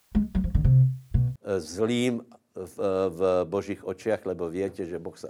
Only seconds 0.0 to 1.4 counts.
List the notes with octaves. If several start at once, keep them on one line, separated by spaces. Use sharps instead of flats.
G#3
F#3
F3
D3
C3
B2